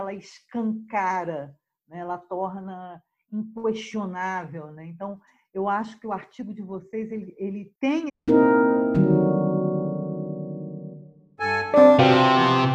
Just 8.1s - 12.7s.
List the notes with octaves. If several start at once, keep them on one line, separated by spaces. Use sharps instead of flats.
A#3 C4 D#4 E4 A#4
D3 D#3 F#3 G3
G2 A4 G#5
G3 C4 D4 D5
C3 F3 C4 F#4 G4 B4 F5
E3 F3 B3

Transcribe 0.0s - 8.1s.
ela escancara, né? ela torna inquestionável. Né? Então, eu acho que o artigo de vocês ele, ele tem